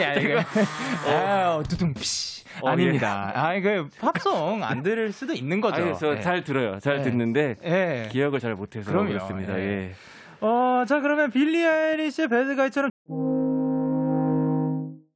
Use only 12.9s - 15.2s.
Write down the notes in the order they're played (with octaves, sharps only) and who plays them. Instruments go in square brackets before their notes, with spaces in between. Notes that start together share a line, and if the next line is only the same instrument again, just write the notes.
[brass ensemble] D#3 C4